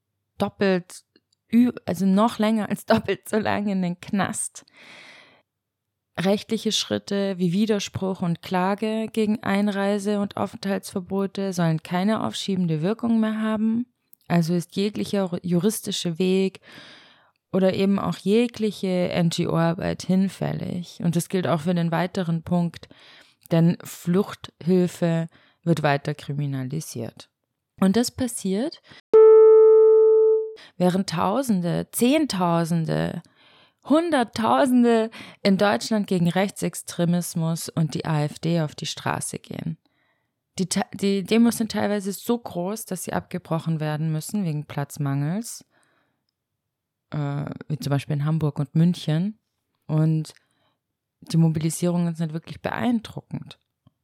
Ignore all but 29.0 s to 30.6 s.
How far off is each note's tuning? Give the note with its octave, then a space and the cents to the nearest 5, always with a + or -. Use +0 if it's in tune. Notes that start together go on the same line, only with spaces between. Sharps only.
A4 -5